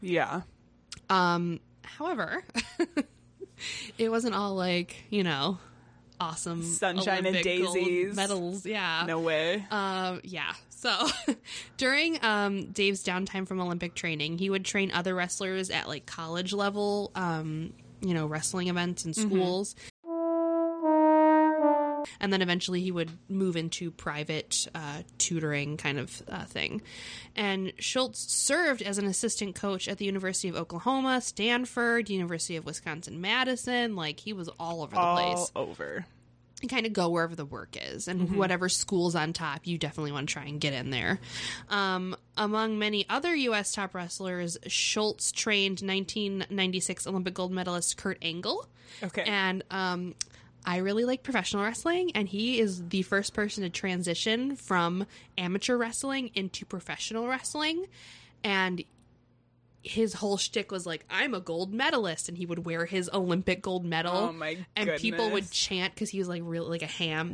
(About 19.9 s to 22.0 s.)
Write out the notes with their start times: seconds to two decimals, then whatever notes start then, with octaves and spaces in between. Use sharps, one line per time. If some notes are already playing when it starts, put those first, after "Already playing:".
20.06 E4
20.82 D#4
21.60 D4